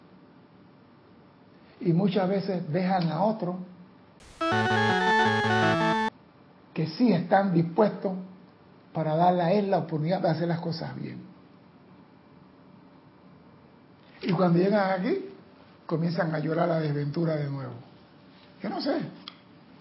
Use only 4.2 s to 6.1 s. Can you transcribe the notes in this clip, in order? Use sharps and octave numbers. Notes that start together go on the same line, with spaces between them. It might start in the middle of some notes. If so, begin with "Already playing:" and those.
E4
A2 F#4
A2 F#4
G#4
F#3
A4
A3
F#4
A2 G#4
A2
F#4
E3
A3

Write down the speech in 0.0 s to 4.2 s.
Y muchas veces dejan a otros